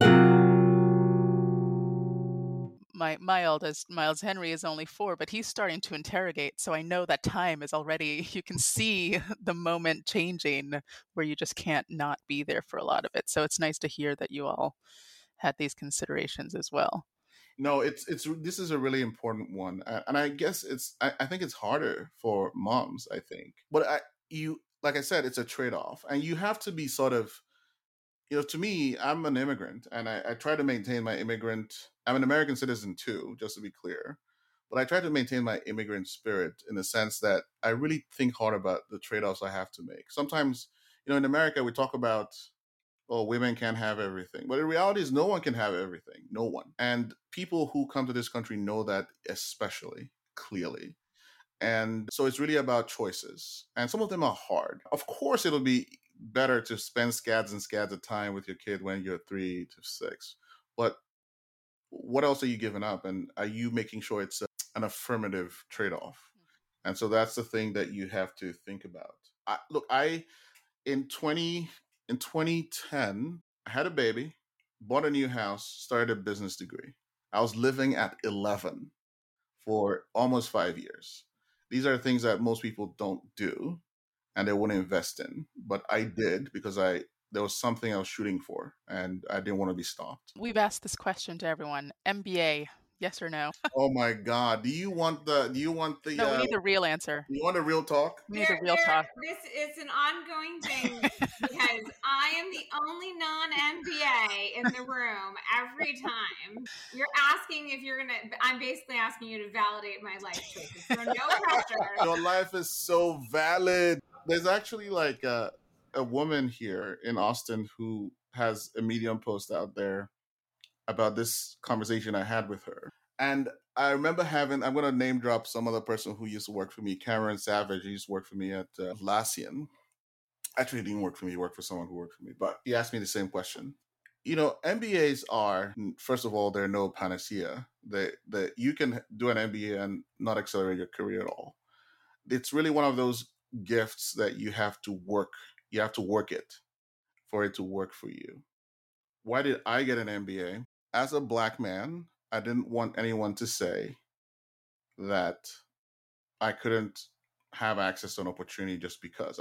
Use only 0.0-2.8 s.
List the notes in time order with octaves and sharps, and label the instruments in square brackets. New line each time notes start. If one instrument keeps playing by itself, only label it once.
[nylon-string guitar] C3 F#3 F4 G#4 A#4 F#5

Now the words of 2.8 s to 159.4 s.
my my eldest Miles Henry is only four, but he's starting to interrogate. So I know that time is already. You can see the moment changing where you just can't not be there for a lot of it. So it's nice to hear that you all had these considerations as well. No, it's it's this is a really important one, and I guess it's I, I think it's harder for moms. I think, but I you like I said, it's a trade off, and you have to be sort of you know, to me, I'm an immigrant and I, I, try to maintain my immigrant. I'm an American citizen too, just to be clear. But I try to maintain my immigrant spirit in the sense that I really think hard about the trade offs I have to make. Sometimes, you know, in America, we talk about, oh, women can't have everything. But the reality is, no one can have everything. No one. And people who come to this country know that especially clearly. And so it's really about choices. And some of them are hard. Of course, it'll be better to spend scads and scads of time with your kid when you're three to six. But what else are you giving up? And are you making sure it's a, an affirmative trade off? Mm-hmm. And so that's the thing that you have to think about. I, look, I in 20 in 2010, I had a baby, bought a new house, started a business degree. I was living at 11 for almost 5 years. These are things that most people don't do and they wouldn't invest in. But I did because I there was something I was shooting for and I didn't want to be stopped. We've asked this question to everyone. MBA, yes or no? oh my god. Do you want the do you want the No, uh, we need the real answer. You want a real talk? We need a real talk. This is an ongoing thing because I am the only non-MBA in the room every time. You're asking if you're gonna I'm basically asking you to validate my life choices. So no pressure. Your life is so valid there's actually like a, a woman here in Austin who has a Medium post out there about this conversation I had with her. And I remember having, I'm going to name drop some other person who used to work for me, Cameron Savage. He used to work for me at uh, Atlassian. Actually, didn't work for me. He worked for someone who worked for me. But he asked me the same question. You know, MBAs are, first of all, they're no panacea. That they, you can do an MBA and not accelerate your career at all. It's really one of those gifts that you have to work you have to work it for it to work for you. Why did i get an mba as a black man i didn't want anyone to say that i couldn't have access to an opportunity just because.